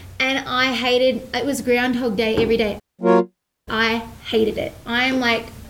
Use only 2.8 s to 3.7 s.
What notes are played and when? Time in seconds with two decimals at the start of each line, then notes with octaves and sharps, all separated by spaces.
3.01 F#3 A#3 F4 A#4 C#5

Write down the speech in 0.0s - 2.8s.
And I hated it was groundhog day every day.